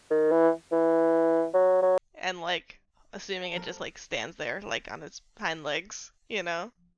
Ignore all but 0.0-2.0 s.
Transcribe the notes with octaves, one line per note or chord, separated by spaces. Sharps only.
D#3
E3
E3
F#3
F#3